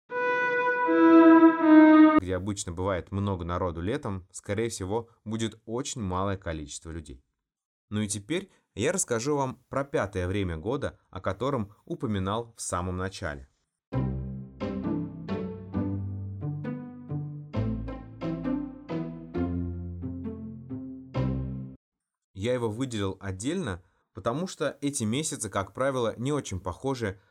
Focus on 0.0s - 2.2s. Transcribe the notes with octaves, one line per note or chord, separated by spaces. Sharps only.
B4
E4
D#4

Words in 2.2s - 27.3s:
где обычно бывает много народу летом, скорее всего, будет очень малое количество людей. Ну и теперь я расскажу вам про пятое время года, о котором упоминал в самом начале. Я его выделил отдельно, потому что эти месяцы, как правило, не очень похожи